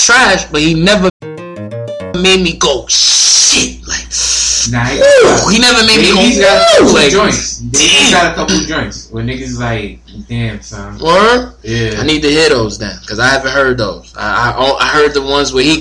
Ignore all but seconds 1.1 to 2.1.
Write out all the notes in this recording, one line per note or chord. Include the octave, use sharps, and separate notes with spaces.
D#3
F3
G#2
A#2
D5
F#2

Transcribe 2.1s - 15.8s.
made me go shit. Like, Nah, he- woo, he never made me Dave East go got a couple like, joints. Dave East damn. got a couple joints where niggas like, damn son. Word? Yeah. I need to hear those then, cause I haven't heard those. I, I I heard the ones where he